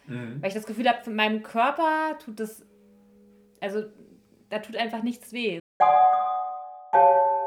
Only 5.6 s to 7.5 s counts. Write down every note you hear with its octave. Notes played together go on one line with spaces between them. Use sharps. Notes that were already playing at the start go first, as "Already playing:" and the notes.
D5 F#5 G#5 C6 D#6
D#6
G4 C#5 F5 G#5 A5